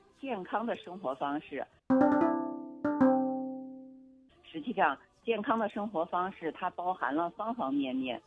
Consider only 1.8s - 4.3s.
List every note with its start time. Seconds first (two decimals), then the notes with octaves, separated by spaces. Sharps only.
1.90 C4
2.01 D4
2.12 D4
2.21 E4
2.85 D4
3.01 C4